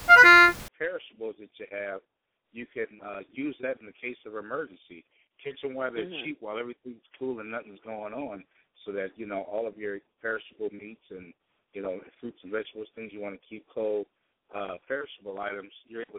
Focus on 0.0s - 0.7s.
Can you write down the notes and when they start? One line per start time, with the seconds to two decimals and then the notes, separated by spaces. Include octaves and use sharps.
0.09 F5
0.16 B4
0.24 F4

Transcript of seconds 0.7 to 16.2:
perishables that you have, you can uh, use that in the case of emergency. Kitchen while they're Mhm. cheap, while everything's cool and nothing's going on, so that you know all of your perishable meats and you know fruits and vegetables, things you want to keep cold, uh, perishable items, you're able